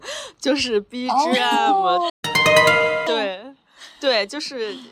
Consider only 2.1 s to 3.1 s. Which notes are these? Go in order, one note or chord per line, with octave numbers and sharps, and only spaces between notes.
A#5
C6
D#5
B5
F5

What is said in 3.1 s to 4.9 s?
对，对，就是。